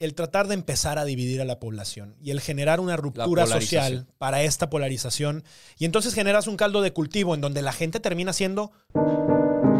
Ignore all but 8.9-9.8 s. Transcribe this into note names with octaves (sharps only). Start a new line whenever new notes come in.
D#3 B3 D4
D#3 B3 D4
C3 D#3 G#3